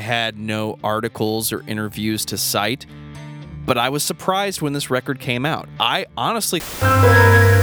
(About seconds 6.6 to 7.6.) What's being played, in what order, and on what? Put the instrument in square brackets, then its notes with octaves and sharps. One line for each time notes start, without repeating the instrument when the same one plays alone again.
[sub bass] G2 [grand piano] C4 E6 G6
[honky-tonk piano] A#3 B4 [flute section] A#4 G#6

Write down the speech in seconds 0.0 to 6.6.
had no articles or interviews to cite, but I was surprised when this record came out. I honestly